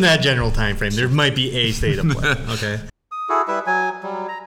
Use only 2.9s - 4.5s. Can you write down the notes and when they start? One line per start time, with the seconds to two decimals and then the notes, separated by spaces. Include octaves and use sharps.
3.12 D#6
3.29 E4 F#4 G#4 A4
3.48 G3 E4 B4 E5
3.67 F#3 G#5
4.03 F#3 G3
4.29 A#5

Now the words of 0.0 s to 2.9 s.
that general time frame, there might be a state of play. Okay.